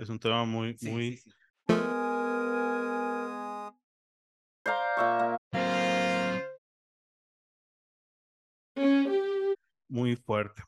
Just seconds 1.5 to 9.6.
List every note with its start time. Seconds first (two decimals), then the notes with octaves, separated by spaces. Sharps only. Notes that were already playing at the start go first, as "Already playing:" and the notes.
1.69 F3 G#3 A3 B3 A#4 G#5 D#6
4.66 C5 D5 F5 A#5
4.97 A#2 E5 C#6
5.19 A#3
5.54 F#3 A#3 C4 F4 C5
8.82 C#4
9.11 G4